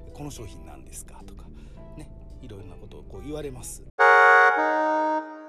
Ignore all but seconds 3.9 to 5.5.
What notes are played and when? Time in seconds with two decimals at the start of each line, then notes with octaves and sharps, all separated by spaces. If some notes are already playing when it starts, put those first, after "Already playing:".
3.99 G#4 A#4 C#5 F#5
4.57 D#4